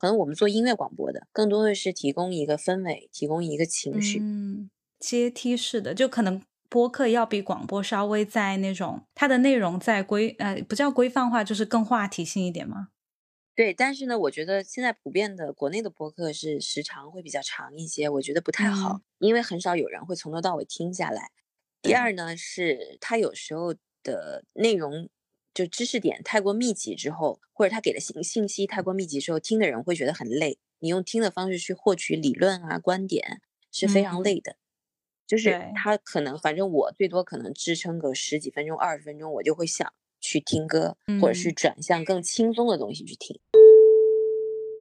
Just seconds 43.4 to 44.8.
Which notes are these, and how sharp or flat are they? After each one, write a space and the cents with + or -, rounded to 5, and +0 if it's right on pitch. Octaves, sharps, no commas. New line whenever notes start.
A4 -5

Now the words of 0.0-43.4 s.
可能我们做音乐广播的，更多的是提供一个氛围，提供一个情绪。嗯，阶梯式的，就可能。播客要比广播稍微在那种它的内容在规呃不叫规范化，就是更话题性一点吗？对，但是呢，我觉得现在普遍的国内的播客是时长会比较长一些，我觉得不太好，因为很少有人会从头到尾听下来。第二呢，是他有时候的内容就知识点太过密集之后，或者他给的信信息太过密集之后，听的人会觉得很累。你用听的方式去获取理论啊观点是非常累的。就是他可能，反正我最多可能支撑个十几分钟、二十分钟，我就会想去听歌，或者是转向更轻松的东西去听。